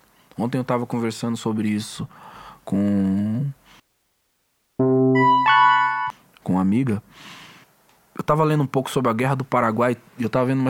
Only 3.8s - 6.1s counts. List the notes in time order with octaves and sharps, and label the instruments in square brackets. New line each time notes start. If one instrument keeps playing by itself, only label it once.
[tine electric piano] C3
[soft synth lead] B5
[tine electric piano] A5 C#6 F#6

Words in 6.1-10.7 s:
com uma amiga. Eu estava lendo um pouco sobre a Guerra do Paraguai e eu estava vendo uma